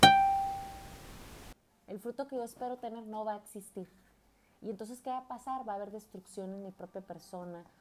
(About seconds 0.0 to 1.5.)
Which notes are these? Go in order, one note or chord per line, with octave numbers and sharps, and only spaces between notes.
G5